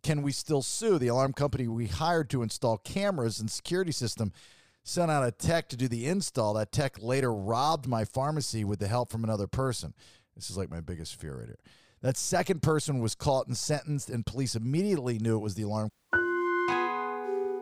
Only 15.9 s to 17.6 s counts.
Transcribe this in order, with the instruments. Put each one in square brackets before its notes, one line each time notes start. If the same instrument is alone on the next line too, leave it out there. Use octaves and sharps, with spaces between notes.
[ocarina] F4 [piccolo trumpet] C6 [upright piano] F#6
[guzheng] B3 G#4 G#5
[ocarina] G4